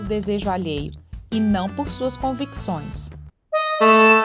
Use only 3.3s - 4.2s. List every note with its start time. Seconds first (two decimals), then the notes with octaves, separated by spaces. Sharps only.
3.52 D#5
3.81 A3 E7